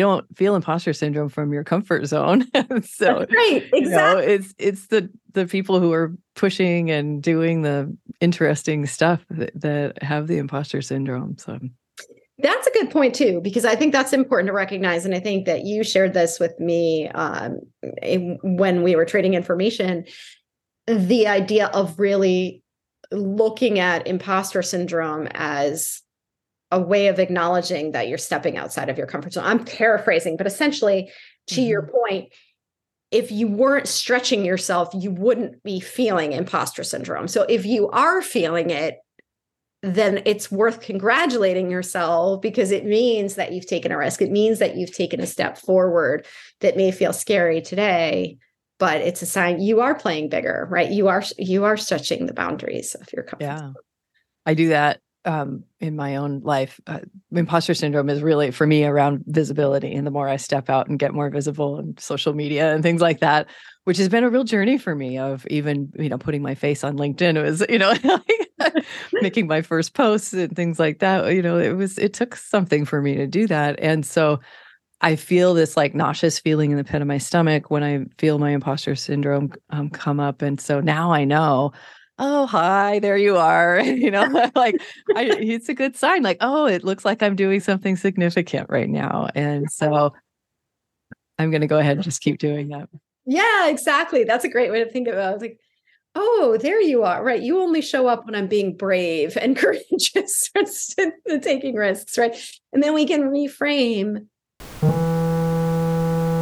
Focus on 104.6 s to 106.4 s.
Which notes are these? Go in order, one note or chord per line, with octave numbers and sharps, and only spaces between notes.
D#3
E3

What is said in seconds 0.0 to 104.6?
don't feel imposter syndrome from your comfort zone. so, That's right, exactly. You know, it's it's the the people who are pushing and doing the interesting stuff that, that have the imposter syndrome. So, that's a good point too, because I think that's important to recognize, and I think that you shared this with me um, when we were trading information. The idea of really looking at imposter syndrome as a way of acknowledging that you're stepping outside of your comfort zone. I'm paraphrasing, but essentially, to mm-hmm. your point, if you weren't stretching yourself, you wouldn't be feeling imposter syndrome. So if you are feeling it, then it's worth congratulating yourself because it means that you've taken a risk. It means that you've taken a step forward that may feel scary today, but it's a sign you are playing bigger, right? You are you are stretching the boundaries of your comfort. Yeah, I do that um, in my own life. Uh, imposter syndrome is really for me around visibility, and the more I step out and get more visible in social media and things like that, which has been a real journey for me. Of even you know putting my face on LinkedIn, it was you know making my first posts and things like that. You know, it was it took something for me to do that, and so I feel this like nauseous feeling in the pit of my stomach when I feel my imposter syndrome um, come up. And so now I know, oh, hi, there you are. you know, like I, it's a good sign. Like, oh, it looks like I'm doing something significant right now. And so I'm going to go ahead and just keep doing that. Yeah, exactly. That's a great way to think about it. Like, oh, there you are. Right. You only show up when I'm being brave and courageous and taking risks. Right. And then we can reframe